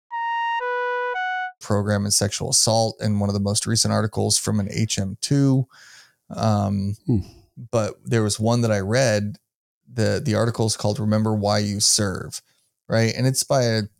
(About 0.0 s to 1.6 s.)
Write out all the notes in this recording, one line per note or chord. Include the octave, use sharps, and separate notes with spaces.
A#5
B4
F#5